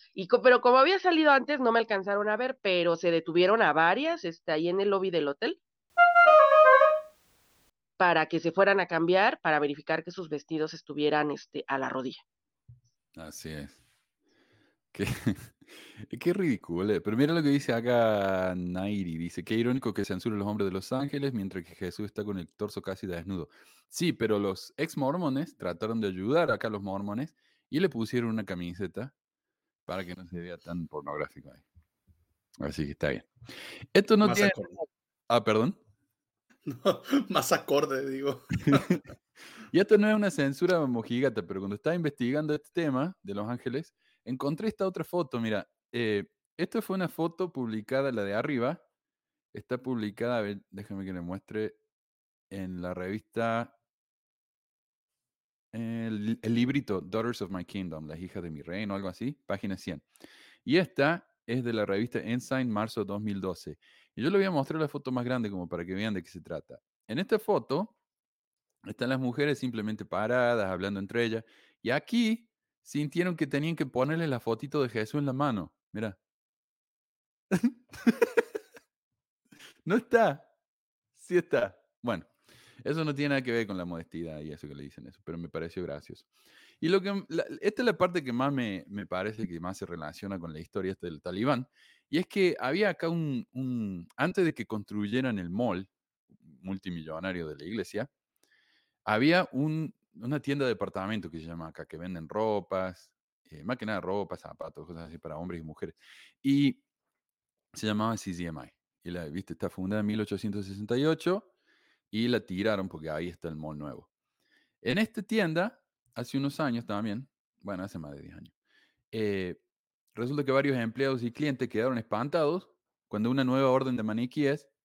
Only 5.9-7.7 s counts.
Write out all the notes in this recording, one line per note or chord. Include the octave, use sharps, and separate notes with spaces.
F5
F5
D#5
C#5
D#5
C5
C#5
D#5